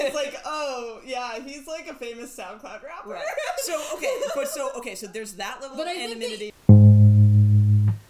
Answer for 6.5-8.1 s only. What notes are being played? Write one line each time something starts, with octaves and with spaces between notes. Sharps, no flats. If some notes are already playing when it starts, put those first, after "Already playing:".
G#2